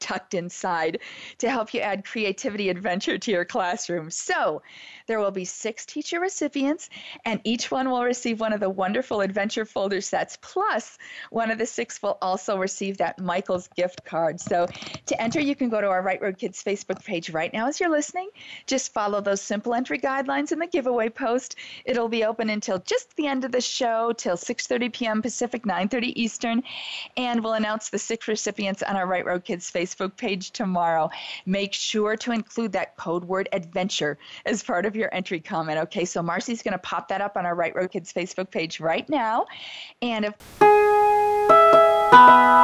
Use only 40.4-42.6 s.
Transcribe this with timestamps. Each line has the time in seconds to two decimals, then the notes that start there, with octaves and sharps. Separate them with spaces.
40.61 G#4
41.49 E5
41.73 E5
42.12 B3 B4
42.27 E5